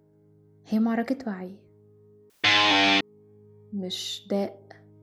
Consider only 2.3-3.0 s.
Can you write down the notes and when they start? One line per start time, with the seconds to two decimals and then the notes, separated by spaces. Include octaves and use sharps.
2.44 G#2
2.70 G2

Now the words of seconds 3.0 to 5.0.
مش داء